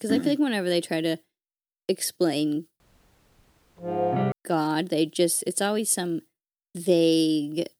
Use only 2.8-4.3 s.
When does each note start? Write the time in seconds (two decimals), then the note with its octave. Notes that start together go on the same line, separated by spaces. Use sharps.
3.79 G#2 F3
4.13 C3 G3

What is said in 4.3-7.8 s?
God, they just, it's always some vague